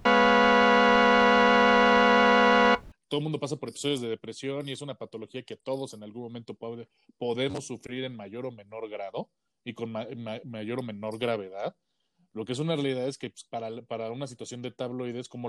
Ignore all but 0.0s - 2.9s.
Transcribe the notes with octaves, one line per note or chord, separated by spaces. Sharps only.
G#3 B3 B4 C#5 F5